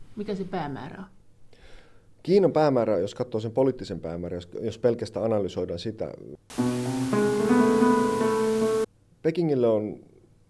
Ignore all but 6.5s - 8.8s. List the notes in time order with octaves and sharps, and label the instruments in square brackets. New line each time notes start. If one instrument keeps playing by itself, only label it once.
[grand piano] B2
C3
G#3
A3
B3
A3
B3
A3
A3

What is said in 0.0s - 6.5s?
Mikä se päämäärä on? Kiinan päämäärä, jos katsoo sen poliittisen päämäärän, jos, jos pelkästään analysoidaan sitä,